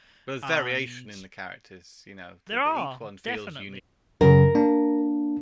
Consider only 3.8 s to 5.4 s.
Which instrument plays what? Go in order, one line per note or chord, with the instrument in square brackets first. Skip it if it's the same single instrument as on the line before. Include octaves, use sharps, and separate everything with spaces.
[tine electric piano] F#2 C#3 [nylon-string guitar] A#4
[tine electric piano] A#3 D4